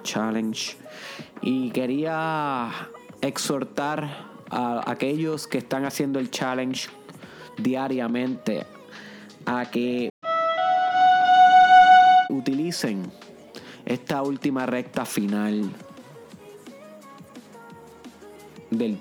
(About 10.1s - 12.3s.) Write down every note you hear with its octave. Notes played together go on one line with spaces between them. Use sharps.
E5
F#5
F#5
F#5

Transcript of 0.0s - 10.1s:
challenge. Y quería exhortar a aquellos que están haciendo el challenge diariamente a que